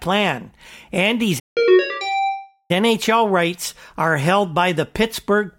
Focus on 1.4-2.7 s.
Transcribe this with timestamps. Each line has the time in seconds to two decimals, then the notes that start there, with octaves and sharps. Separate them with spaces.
1.57 A#4
1.68 F#4
1.79 C#5
1.90 G4
2.01 G5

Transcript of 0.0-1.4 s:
plan. Andy's